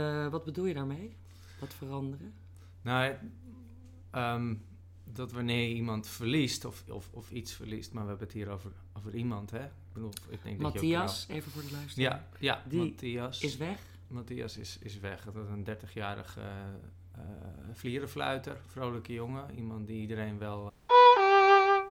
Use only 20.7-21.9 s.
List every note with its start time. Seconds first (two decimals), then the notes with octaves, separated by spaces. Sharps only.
20.91 B4
21.19 G4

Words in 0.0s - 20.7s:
wat bedoel je daarmee? Wat veranderen? Nou, um, dat wanneer iemand verliest of, of, of iets verliest, maar we hebben het hier over, over iemand, hè? Ik bedoel, ik denk Matthias, dat even voor de luisteraar. Ja, ja Die Matthias. is weg. Matthias is, is weg. Dat is een 30-jarige uh, uh, vlierenfluiter, vrolijke jongen. Iemand die iedereen wel...